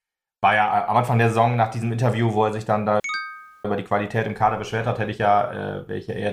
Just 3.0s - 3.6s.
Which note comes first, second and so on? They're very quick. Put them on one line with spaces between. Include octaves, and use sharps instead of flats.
C#7 D#6 G6